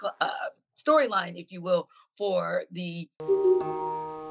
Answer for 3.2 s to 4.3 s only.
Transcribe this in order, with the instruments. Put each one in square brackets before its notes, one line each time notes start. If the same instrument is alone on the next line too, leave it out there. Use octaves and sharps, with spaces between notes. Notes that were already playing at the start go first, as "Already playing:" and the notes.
Already playing: [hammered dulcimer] D#3
[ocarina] G4
F#4
[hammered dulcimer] D#3